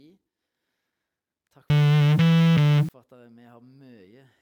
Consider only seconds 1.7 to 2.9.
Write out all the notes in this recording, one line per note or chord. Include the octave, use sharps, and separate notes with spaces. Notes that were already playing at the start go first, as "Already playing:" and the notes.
Already playing: D3
E3
D3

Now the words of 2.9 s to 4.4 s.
for at vi har mye